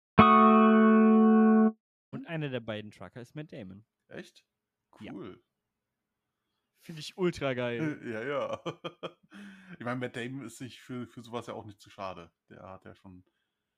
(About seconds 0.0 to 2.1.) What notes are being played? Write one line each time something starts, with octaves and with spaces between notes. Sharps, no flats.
A3 F#4 C#6 D#6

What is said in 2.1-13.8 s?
Und einer der beiden Trucker ist Matt Damon. Echt? Ja. Cool. Finde ich ultra geil. Ja, ja. Ich meine, Matt Damon ist sich für, für sowas ja auch nicht zu schade. Der hat ja schon